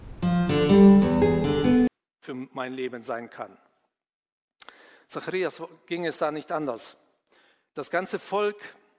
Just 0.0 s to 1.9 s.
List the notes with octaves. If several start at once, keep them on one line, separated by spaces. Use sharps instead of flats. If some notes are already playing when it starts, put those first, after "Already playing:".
F3
D3
G3
E2
G#4
D3
B3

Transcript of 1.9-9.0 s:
für mein Leben sein kann? Zacharias ging es da nicht anders. Das ganze Volk